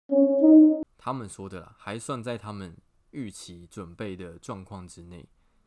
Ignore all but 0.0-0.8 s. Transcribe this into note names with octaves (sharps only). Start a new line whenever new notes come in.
C#4
D#4